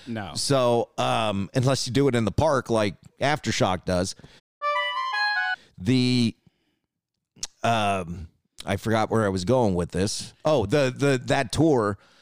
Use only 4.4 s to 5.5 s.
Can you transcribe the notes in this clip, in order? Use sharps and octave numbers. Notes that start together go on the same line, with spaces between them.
D5
B5
C6
G#5
F#5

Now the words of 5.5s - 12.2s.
The um I forgot where I was going with this. Oh, the the that tour,